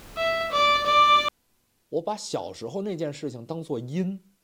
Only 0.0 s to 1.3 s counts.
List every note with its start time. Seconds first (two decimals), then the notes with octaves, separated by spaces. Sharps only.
0.18 E5
0.52 D5
0.86 D5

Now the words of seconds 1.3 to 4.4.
我把小时候那件事情当做因，